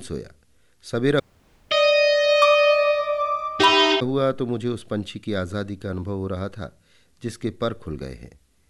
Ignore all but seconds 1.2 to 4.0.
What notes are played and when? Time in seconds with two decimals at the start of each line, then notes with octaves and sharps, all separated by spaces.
1.72 D5 D#5
2.42 D6
3.60 D#4 G4 E5 B5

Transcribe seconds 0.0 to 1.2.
सोया। सवेरा